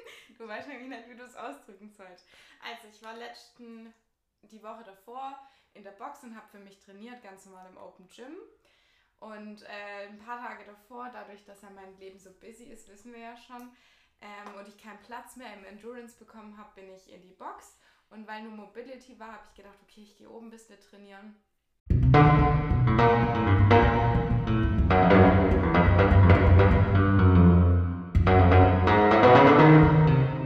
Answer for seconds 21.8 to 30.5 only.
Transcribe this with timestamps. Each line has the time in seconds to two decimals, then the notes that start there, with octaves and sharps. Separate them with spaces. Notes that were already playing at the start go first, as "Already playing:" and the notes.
21.90 B2
22.03 C3
22.14 D3
22.26 D3
22.38 D3
22.70 B2
22.87 A2
22.98 A#2
23.23 A#2
23.34 A2
23.46 G2
23.58 G#2
23.70 A#2
23.83 A#2
24.15 A#2
24.30 A#2
24.47 A2
24.63 F2
24.78 F2
24.90 F#2
25.02 F2
25.10 G2
25.15 F#2
25.27 F#2
25.51 F#2
25.63 E2
25.74 F2
25.86 F#2
25.98 G2
26.11 G2
26.22 F2
26.29 G2
26.35 F#2
26.47 F#2
26.59 G2
26.71 G#2
26.94 G2
27.18 F#2
27.35 F2
28.15 F2
28.27 F#2
28.39 F2
28.51 F#2
28.62 G2
28.87 G#2
29.11 A2
29.23 B2
29.35 C#3
29.47 D3
29.58 D#3
29.83 C#3
30.07 C3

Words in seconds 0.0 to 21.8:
Du weißt nämlich nicht, wie du es ausdrücken sollst. Also, ich war letzten, die Woche davor in der Box und habe für mich trainiert, ganz normal im Open Gym. Und äh, ein paar Tage davor, dadurch, dass ja mein Leben so busy ist, wissen wir ja schon, ähm, und ich keinen Platz mehr im Endurance bekommen habe, bin ich in die Box. Und weil nur Mobility war, habe ich gedacht, okay, ich gehe oben ein bisschen trainieren,